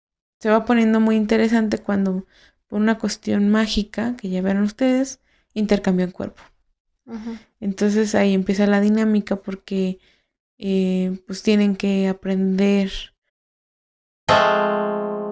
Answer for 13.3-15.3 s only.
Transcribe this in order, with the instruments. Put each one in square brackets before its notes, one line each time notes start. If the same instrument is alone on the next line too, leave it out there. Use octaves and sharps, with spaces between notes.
[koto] F3 G#3 A3 C4